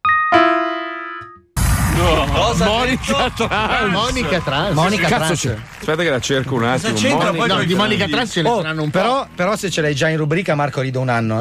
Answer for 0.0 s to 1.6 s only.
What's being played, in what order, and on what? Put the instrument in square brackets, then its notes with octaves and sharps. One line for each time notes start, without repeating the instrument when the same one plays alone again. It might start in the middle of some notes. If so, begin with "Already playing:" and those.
[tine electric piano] D#6 A#6
[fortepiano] E4 F4